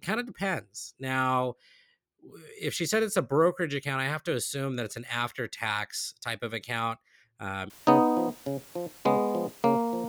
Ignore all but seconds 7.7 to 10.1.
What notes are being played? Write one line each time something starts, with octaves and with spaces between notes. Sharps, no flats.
C#3 B3 D#4
F3
C#3
F3
C#3 G#3 B3
F3
C#3 A#3
F3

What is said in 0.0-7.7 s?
kind of depends. Now, if she said it's a brokerage account, I have to assume that it's an after tax type of account. Um,